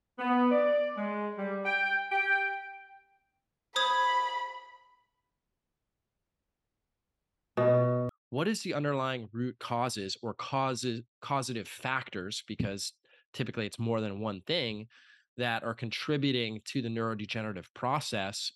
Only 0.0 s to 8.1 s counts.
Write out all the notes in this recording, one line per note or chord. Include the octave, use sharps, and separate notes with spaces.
B3
D5
G#3
G3
G5
G5
C5 B5 D#6 G#6
B2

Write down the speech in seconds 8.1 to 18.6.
what is the underlying root causes or causes causative factors? Because typically it's more than one thing that are contributing to the neurodegenerative process.